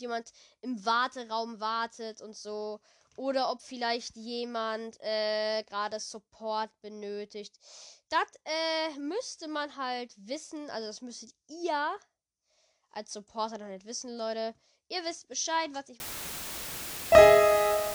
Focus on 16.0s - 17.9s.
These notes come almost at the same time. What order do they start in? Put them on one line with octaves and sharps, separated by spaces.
E5 D#5 G#4 G#5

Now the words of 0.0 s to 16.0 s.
jemand im Warteraum wartet und so. Oder ob vielleicht jemand äh, gerade Support benötigt. Das äh, müsste man halt wissen. Also, das müsstet ihr als Supporter dann halt wissen, Leute. Ihr wisst Bescheid, was ich